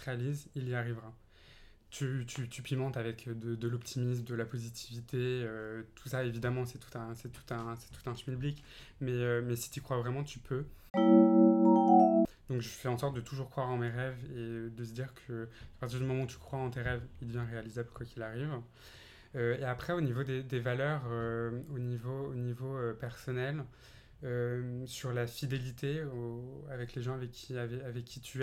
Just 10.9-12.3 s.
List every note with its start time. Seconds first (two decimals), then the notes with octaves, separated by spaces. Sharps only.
10.94 G3 A#3 E4 C#5
11.65 A#5
11.76 G5
11.88 F#5
12.00 E5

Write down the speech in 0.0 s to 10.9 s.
réalise, il y arrivera. Tu, tu, tu pimentes avec de, de l'optimisme, de la positivité, euh, tout ça évidemment c'est tout un, c'est tout un, c'est tout un schmilblick, mais, euh, mais si tu crois vraiment tu peux.